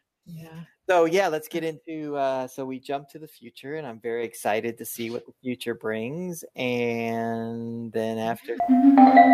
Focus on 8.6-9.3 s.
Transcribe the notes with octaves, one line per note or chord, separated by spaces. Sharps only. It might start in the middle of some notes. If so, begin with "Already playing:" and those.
Already playing: F5
C4
C#4
C4 G5
F#5
F5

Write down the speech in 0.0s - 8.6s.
yeah. So yeah, let's get into. Uh, so we jump to the future, and I'm very excited to see what the future brings. And then after Yeah.